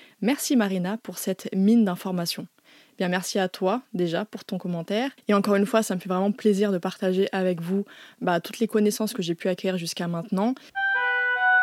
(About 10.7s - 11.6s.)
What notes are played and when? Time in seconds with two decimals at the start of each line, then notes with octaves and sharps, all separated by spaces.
10.76 G5
10.95 B4
11.36 F#5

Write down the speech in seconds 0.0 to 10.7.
Merci Marina pour cette mine d'informations. Bien, merci à toi déjà pour ton commentaire. Et encore une fois, ça me fait vraiment plaisir de partager avec vous bah, toutes les connaissances que j'ai pu acquérir jusqu'à maintenant